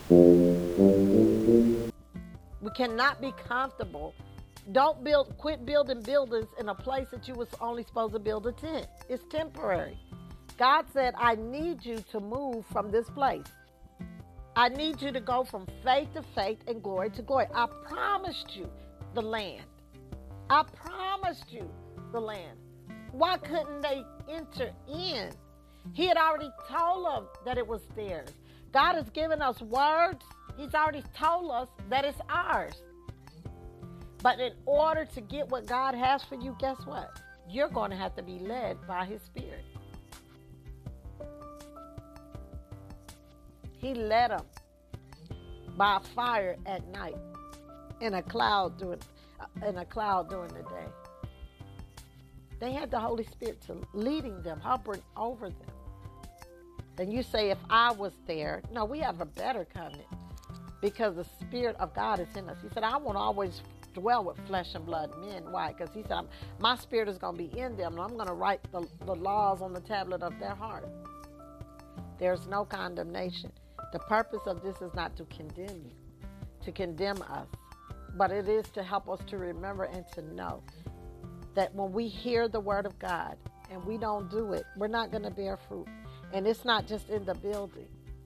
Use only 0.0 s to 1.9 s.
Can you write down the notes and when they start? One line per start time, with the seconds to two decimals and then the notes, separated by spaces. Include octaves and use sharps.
0.10 F2
0.78 G2
1.12 A2
1.46 A#2